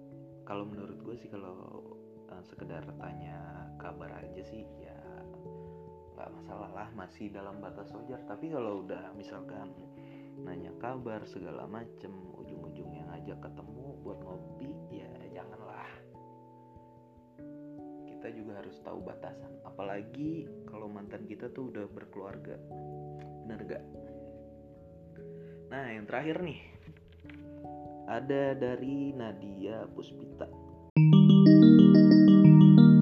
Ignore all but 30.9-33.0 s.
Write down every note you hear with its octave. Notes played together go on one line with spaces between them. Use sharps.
D#3
G3
G3
D#4
A#3
G3
D#4
D#4
G3
D#3
G3
A#3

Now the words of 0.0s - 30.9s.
kalau menurut gue sih kalau uh, sekedar tanya kabar aja sih ya nggak masalah lah masih dalam batas wajar. Tapi kalau udah misalkan nanya kabar segala macem ujung-ujungnya ngajak ketemu buat ngopi ya janganlah. Kita juga harus tahu batasan. Apalagi kalau mantan kita tuh udah berkeluarga. Bener gak nah yang terakhir nih ada dari Nadia Puspita